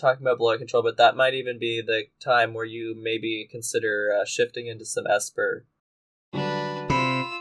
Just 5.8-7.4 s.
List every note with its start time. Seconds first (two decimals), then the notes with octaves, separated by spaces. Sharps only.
6.33 D3 F#3 G3 D4 B4
6.90 C3 F4 B5 E6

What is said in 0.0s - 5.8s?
talking about blue control, but that might even be the time where you maybe consider uh, shifting into some Esper